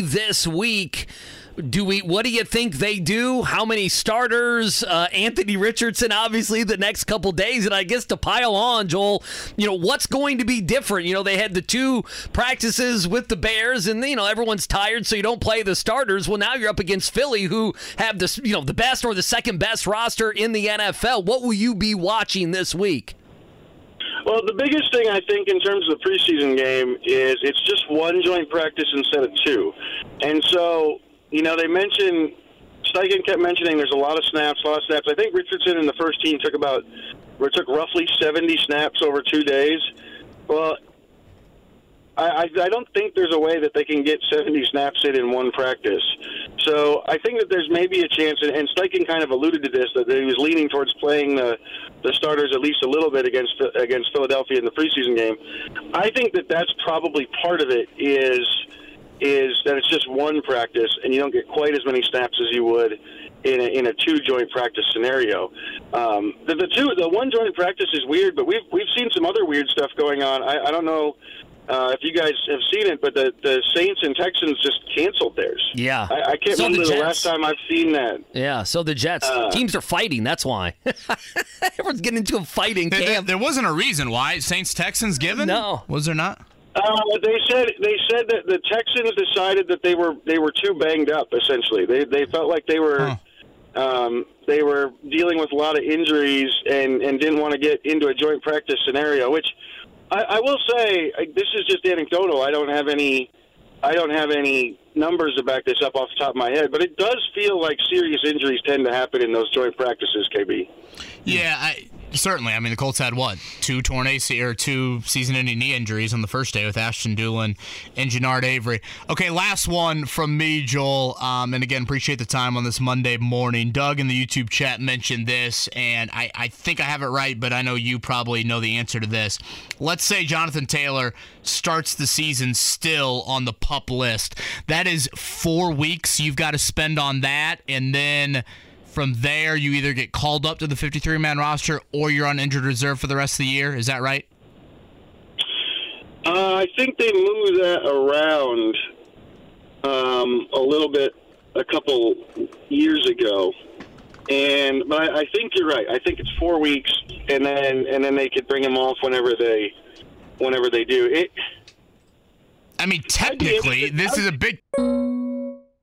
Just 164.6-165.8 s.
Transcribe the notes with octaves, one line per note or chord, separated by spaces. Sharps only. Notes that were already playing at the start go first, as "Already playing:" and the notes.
B3 C#5